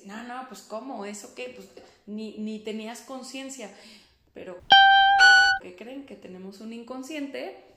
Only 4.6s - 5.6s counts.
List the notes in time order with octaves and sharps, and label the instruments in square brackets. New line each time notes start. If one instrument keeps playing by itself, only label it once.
[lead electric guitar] G5
[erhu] F#6